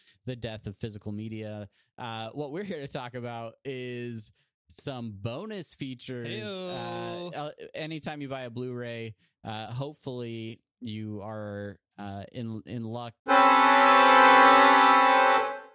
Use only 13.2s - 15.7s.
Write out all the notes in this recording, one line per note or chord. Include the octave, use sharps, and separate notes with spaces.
C4 C#4 G4 A4 B4 C5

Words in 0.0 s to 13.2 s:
the death of physical media. Uh, what we're here to talk about is some bonus features. Uh, uh, anytime you buy a Blu-ray, uh, hopefully you are uh, in in luck